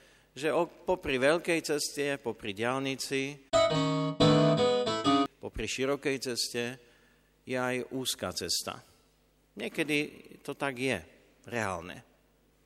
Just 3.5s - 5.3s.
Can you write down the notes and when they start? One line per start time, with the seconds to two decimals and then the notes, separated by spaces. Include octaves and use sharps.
3.53 E4 D#5 E5 F#5
3.70 D#3 C#4
4.20 D3 D#3 A3 B3 D4 E4
4.57 G#3 B3
4.86 A3 E4
5.05 C#3 D4 G#4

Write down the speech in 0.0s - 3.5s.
že popri veľkej ceste, popri diálnici,